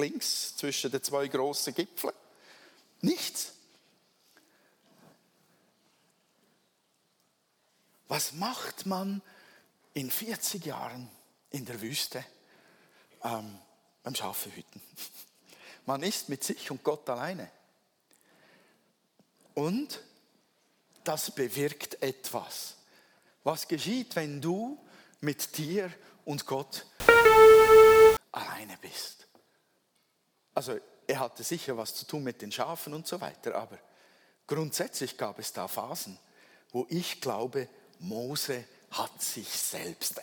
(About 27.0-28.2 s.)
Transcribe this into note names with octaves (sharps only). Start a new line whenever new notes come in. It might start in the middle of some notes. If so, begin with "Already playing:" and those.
A#4
A4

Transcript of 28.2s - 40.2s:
alleine bist? Also er hatte sicher was zu tun mit den Schafen und so weiter, aber grundsätzlich gab es da Phasen, wo ich glaube, Mose hat sich selbst